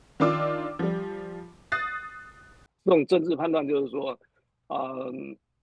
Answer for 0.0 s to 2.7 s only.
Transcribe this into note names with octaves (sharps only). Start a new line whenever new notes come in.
D#3 D4 F4 D6 E6
F3 G3
D#6 F#6 A6 C7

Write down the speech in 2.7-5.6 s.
这种政治判断就是说，嗯，